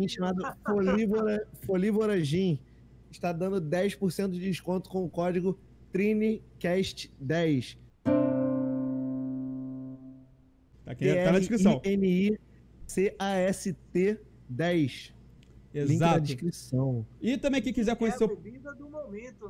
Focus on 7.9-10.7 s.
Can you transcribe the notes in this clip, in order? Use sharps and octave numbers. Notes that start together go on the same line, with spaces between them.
C3 C4 D4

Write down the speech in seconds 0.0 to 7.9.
gin chamada Folívora, Folívora Gin. Está dando 10% de desconto com o código TRINICAST10.